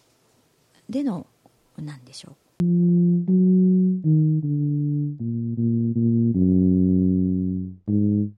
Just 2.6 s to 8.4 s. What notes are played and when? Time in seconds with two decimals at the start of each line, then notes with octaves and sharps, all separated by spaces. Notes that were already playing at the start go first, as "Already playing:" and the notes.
Already playing: F3
3.28 F#3
4.04 D#3
4.43 D3
5.20 A#2
5.57 A#2
5.95 A#2
6.34 F#2
7.88 G#2